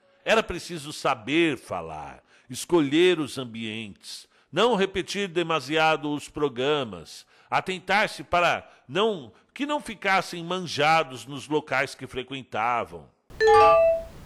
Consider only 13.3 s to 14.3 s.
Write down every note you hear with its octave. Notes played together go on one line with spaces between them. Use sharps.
A4
G#5
D6
E5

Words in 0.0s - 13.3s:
Era preciso saber falar, escolher os ambientes, não repetir demasiado os programas, atentar-se para não que não ficassem manjados nos locais que frequentavam.